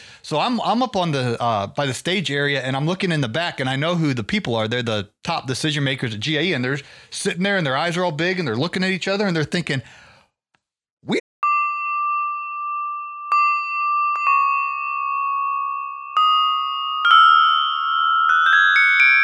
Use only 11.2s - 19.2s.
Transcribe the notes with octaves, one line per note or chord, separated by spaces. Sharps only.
D6
D6
D6
C#6
D#6
F6
E6
F#6
G6
G#6
C#7
D7